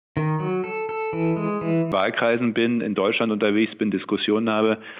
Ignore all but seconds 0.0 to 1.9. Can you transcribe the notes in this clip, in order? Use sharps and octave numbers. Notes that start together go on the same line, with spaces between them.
D#3
F#3
A4
A4
E3
G#3
E3